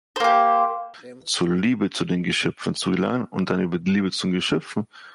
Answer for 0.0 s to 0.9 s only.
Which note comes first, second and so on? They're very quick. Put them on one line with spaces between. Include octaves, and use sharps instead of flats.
C5 A#3 G4